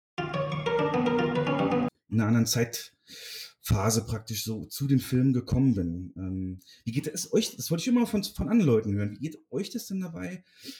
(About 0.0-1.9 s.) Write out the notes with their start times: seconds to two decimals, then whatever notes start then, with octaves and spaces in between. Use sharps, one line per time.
0.18 F4
0.34 C#5
0.52 C#6
0.66 A#4
0.79 D4
0.94 B3
1.06 A#4
1.19 F4
1.36 B4
1.47 C#4
1.59 G2
1.72 B3